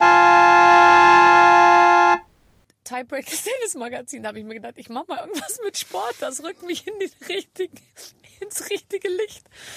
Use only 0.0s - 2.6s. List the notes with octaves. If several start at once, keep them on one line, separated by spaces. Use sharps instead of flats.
F4 F5 G#5 A5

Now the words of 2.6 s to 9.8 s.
Tiebreak das Tennismagazin. Da habe ich mir gedacht, ich mache mal irgendwas mit Sport. Das rückt mich in die richtige, ins richtige Licht.